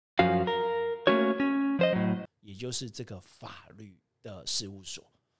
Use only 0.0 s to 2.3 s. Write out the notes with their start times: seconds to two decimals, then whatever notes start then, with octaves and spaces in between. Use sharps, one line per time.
0.19 F#2 F3 C#4 F#4 F5
0.47 A#4
1.07 A3 A#3 C#4 F#4 C#5
1.40 C#4
1.79 F3 C5 D#5
1.93 A2 F#3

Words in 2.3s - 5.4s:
也就是这个法律。的事务所。